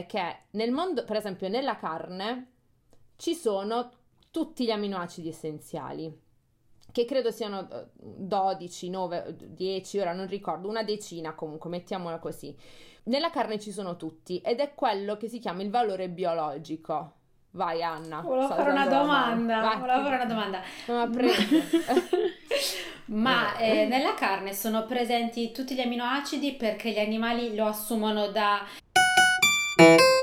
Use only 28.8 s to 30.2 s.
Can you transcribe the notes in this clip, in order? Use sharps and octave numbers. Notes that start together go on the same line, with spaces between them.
F#5
F#5
D6
E3
C5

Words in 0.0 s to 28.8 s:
Che nel mondo, per esempio nella carne, ci sono tutti gli aminoacidi essenziali, che credo siano eh, 12, 9, 10, ora non ricordo, una decina comunque, mettiamola così. Nella carne ci sono tutti ed è quello che si chiama il valore biologico. Vai Anna. Volevo fare una domanda, Vai. volevo fare una domanda. Preso. Ma eh, nella carne sono presenti tutti gli aminoacidi perché gli animali lo assumono da,